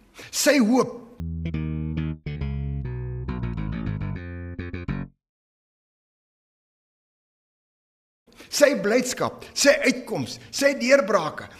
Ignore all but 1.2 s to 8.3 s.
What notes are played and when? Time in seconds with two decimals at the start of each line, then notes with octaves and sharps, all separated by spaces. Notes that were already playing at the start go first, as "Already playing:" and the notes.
Already playing: E2
1.45 E3
1.54 D#2 D#3
1.97 D#2 D#3
2.26 D2 D3
2.41 C#2 C#3
2.85 B1 B2
3.28 B1 B2
3.42 A#1 A#2
3.57 G#1 G#2
3.72 A1 A2
3.86 G#1 G#2
4.00 G1 G2
4.15 F2
4.59 F2
4.73 F2
4.88 F#1 F#2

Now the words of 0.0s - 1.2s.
Sy hoop,